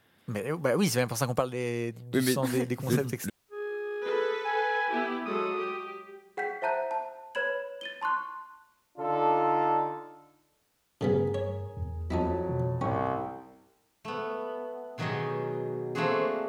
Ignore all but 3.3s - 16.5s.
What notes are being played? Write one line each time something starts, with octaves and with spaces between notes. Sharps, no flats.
G#4
A4 B4
G#5
B3 E4 G4
F#3 G#3 A4 D#6
G4
G#4 F#5 G5 G6 B6
C5 E5 A5 A#5 F#6 G6
A5
B4 C#5 B5 G#6 F#7
A6 D#7 G7
A5 C6 C#6 F#6
D3 D4 D#4 F4 A4
G2 C#3 G3 B3 G#4 A#4
C#5
E2
F2 F#3 C#4 D#4 E4 A5
B2
C2 G#2 C#4 G5 C#6
A3 B3
B2 D#3 F#3 D#4 G4 G#4
A3 A#3 C4 D4 F#4 G#4